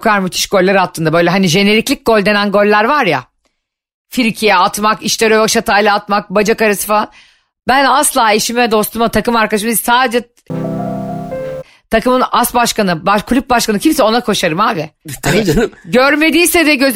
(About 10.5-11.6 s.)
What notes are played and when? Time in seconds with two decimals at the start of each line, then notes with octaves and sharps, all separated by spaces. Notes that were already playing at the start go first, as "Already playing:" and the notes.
Already playing: C3 E3 G3
10.64 E5
10.79 F5
10.86 E5
11.09 F5
11.31 D3 C5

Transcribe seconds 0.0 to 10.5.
kadar müthiş goller attığında böyle hani jeneriklik gol denen goller var ya. Frikiye atmak, işte rövaşatayla atmak, bacak arası falan. Ben asla eşime, dostuma, takım arkadaşıma sadece